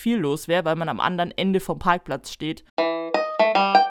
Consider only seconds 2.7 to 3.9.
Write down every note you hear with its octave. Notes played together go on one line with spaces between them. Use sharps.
E3
D#5
A3
G3
G5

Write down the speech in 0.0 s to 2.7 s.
viel los wäre, weil man am anderen Ende vom Parkplatz steht,